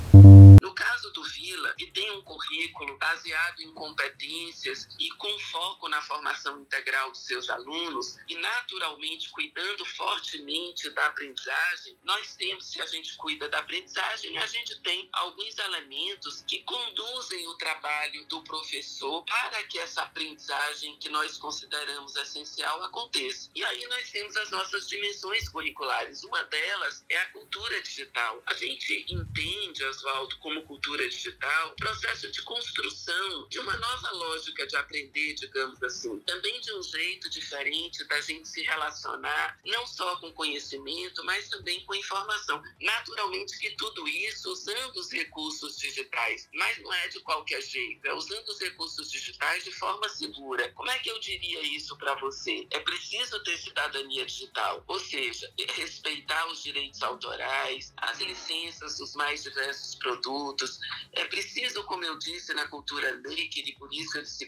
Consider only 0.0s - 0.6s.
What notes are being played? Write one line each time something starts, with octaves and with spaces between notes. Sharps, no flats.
G2
G2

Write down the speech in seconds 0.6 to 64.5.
No caso do Vila, que tem um currículo baseado em competências e com foco na formação integral dos seus alunos e naturalmente cuidando fortemente da aprendizagem, nós temos, se a gente cuida da aprendizagem, a gente tem alguns elementos que conduzem o trabalho do professor para que essa aprendizagem que nós consideramos essencial aconteça. E aí nós temos as nossas dimensões curriculares. Uma delas é a cultura digital. A gente entende, Oswaldo, como cultura digital, processo de construção de uma nova lógica de aprender, digamos assim. Também de um jeito diferente da gente se relacionar, não só com conhecimento, mas também com informação. Naturalmente que tudo isso usando os recursos digitais mas não é de qualquer jeito, é usando os recursos digitais de forma segura. Como é que eu diria isso para você? É preciso ter cidadania digital, ou seja, respeitar os direitos autorais, as licenças dos mais diversos produtos. É preciso, como eu disse na cultura maker, e por isso eles se,